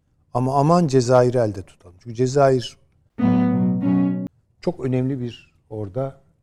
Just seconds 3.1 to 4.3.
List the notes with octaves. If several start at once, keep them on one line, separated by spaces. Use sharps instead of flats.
A2 F#3 B3
B2 F#3
B2 F#3 C#4